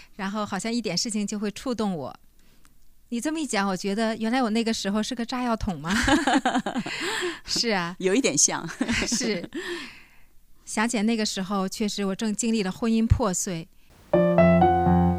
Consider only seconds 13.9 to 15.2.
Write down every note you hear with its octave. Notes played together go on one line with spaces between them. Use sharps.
F3 D5
F2 E5
F3 F#5
F2